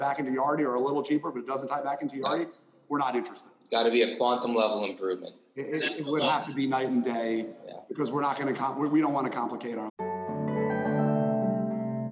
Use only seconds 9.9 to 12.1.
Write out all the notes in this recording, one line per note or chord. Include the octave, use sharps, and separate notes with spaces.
F#2 A4
D3 A3 C4
B4
F#2 A4
G5
D3 A3 C4 G5
E5
C3
G3 C4
C3